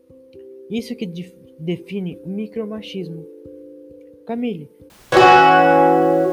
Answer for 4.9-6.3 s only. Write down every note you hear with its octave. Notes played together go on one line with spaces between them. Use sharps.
E3 C#4 D#4 F#4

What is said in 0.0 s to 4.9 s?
Isso que define o micromachismo. Camille,